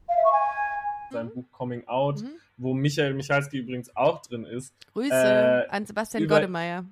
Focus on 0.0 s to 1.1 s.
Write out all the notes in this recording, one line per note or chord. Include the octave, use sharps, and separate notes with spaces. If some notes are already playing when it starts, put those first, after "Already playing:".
F5
E5
C#6
G#5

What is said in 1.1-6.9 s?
seinem Buch Coming Out, Mhm. wo Michael Michalski übrigens auch drin ist. Grüße äh, an Sebastian über- Goddemeyer.